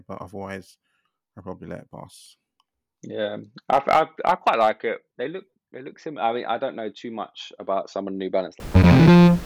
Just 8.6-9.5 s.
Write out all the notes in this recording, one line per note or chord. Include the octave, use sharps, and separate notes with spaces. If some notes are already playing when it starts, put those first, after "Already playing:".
F#2
F2
C3
E3
F3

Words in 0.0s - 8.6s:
But otherwise, I'll probably let it pass. Yeah, I, I, I quite like it. They look they look similar. I mean, I don't know too much about some of the New Balance.